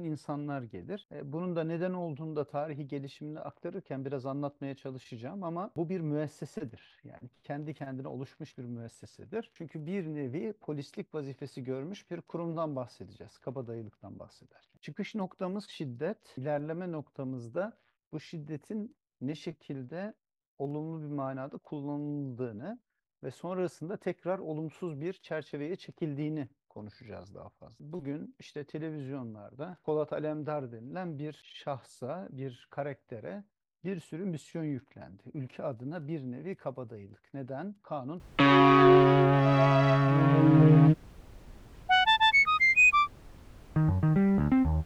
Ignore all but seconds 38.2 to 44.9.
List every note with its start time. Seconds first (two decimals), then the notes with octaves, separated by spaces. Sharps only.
38.40 C#3 F#4
39.29 E5
40.04 D#3
41.89 F#5
42.06 A5
42.20 A5
42.33 C#7
42.46 D#6
42.60 C7
42.76 D#7
42.93 D6
43.76 D#3
43.88 F#2
44.03 D#3
44.16 G3
44.38 D2
44.52 C4
44.65 D#2